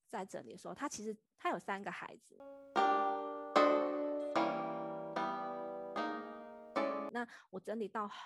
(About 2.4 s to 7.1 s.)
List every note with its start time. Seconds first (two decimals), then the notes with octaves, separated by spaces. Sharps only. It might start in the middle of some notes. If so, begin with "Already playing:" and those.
Already playing: C#4
2.76 D4 G4 A#4
3.56 D4 F#4 A4 C5 D#5
4.36 E3 G3 A#3 C#4
5.16 E3 G3 B3
5.96 A#3 D#4 G#4
6.76 G#3 C#4 E4 A4 D5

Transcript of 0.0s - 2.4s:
在整理的时候，他其实他有三个孩子。